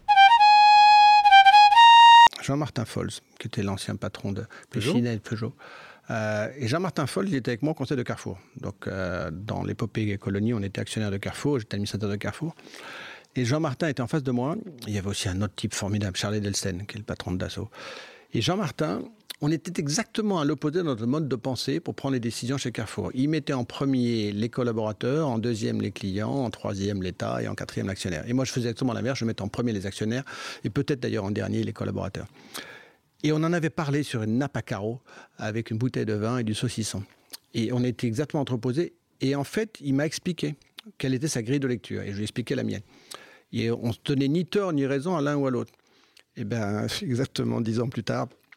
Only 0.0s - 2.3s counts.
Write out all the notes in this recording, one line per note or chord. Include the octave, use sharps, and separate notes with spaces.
G#5
G5
A#5
G#5
G#5
G5
G5
G#5
G#5
A#5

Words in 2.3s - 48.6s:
Jean-Martin Fols, qui était l'ancien patron de Peugeot. et Peugeot. et Jean-Martin Foll, il était avec moi au conseil de Carrefour. Donc, dans l'épopée colonie, on était actionnaire de Carrefour, j'étais administrateur de Carrefour. Et Jean-Martin était en face de moi. Il y avait aussi un autre type formidable, Charlie Delsten, qui est le patron de Dassault. Et Jean-Martin, on était exactement à l'opposé de notre mode de pensée pour prendre les décisions chez Carrefour. Il mettait en premier les collaborateurs, en deuxième les clients, en troisième l'État et en quatrième l'actionnaire. Et moi, je faisais exactement l'inverse. Je mettais en premier les actionnaires et peut-être d'ailleurs en dernier les collaborateurs. Et on en avait parlé sur une nappe à carreaux avec une bouteille de vin et du saucisson. Et on était exactement entreposés. Et en fait, il m'a expliqué quelle était sa grille de lecture. Et je lui ai expliqué la mienne. Et on se tenait ni tort ni raison à l'un ou à l'autre. Et bien, exactement dix ans plus tard,